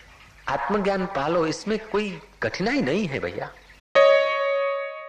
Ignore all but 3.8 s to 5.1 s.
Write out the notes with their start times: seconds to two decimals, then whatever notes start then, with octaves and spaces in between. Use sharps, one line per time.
3.95 C#5 D#5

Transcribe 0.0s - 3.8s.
आत्मज्ञान पालो, इसमें कोई कठिनाई नहीं है भैया।